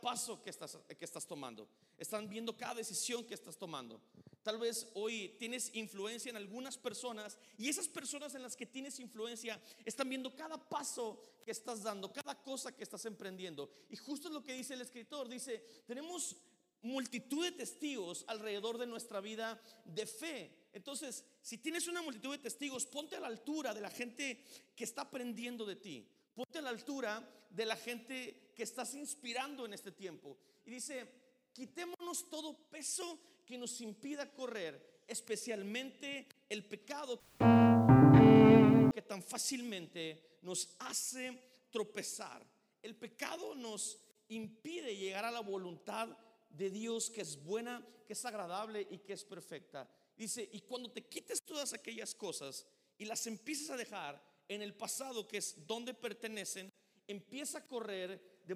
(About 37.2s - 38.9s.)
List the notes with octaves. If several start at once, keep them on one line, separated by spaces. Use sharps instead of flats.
A2 A#3
C3
D3
C3 A3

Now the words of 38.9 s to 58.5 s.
que tan fácilmente nos hace tropezar. El pecado nos impide llegar a la voluntad de Dios que es buena, que es agradable y que es perfecta. Dice, y cuando te quites todas aquellas cosas y las empieces a dejar en el pasado, que es donde pertenecen, empieza a correr de